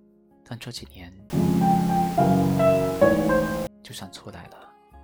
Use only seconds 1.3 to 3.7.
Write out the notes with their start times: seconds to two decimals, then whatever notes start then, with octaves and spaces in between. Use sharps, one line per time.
1.33 F2 C#3 F3 G#3
1.61 G5
1.89 G5
2.17 F#2 C#3 E3 F5
2.59 E5
3.01 A1 G#2 E3 C#5
3.29 C5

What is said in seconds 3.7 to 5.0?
就算出来了，